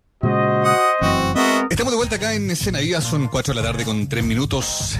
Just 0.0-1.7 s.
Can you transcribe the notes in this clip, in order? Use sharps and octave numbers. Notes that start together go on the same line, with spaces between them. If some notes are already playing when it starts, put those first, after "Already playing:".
A#2 C#3 G#3 F#4 C5 D#5
F#5 D#6
F1 F#2 E3 C4 F#4
G#3 B3 C4 F#4 A#4 D#5 E5 D#6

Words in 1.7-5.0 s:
Estamos de vuelta acá en Escena Viva, son 4 de la tarde con 3 minutos.